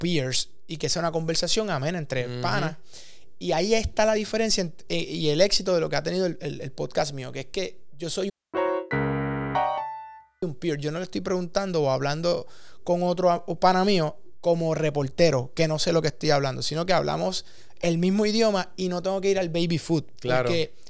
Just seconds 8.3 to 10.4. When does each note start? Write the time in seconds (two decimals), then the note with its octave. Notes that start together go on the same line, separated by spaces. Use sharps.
8.54 E4 F#4 C5 C#5 A#5
8.91 C#2 C#3 A#4 F#6 B6
9.55 D5 D#5 F#5 G5 A#5 C#6
9.78 A5